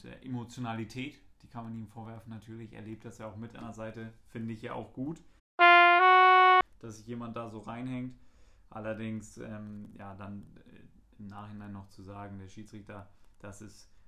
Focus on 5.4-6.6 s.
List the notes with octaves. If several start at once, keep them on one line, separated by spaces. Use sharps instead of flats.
F4
F#4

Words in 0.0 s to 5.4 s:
äh, Emotionalität, die kann man ihm vorwerfen natürlich. Er lebt das ja auch mit an der Seite, finde ich ja auch gut,